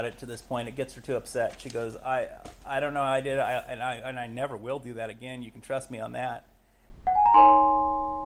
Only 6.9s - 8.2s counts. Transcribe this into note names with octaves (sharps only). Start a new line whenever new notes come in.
F#5
G#5
A#5
D#4 A#4 C#5 G#5 C6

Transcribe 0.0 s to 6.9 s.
it to this point. It gets her too upset. She goes, I I don't know. I did. I and I and I never will do that again. You can trust me on that.